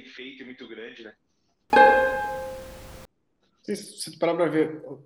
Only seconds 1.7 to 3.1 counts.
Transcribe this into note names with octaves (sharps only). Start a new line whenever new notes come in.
C5 G#5